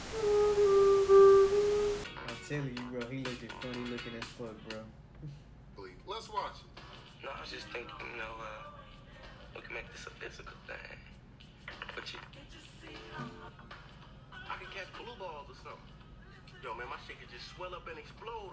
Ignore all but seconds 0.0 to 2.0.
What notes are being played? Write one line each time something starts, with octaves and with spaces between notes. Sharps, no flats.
A4
G#4
G#4
G4
G4
G#4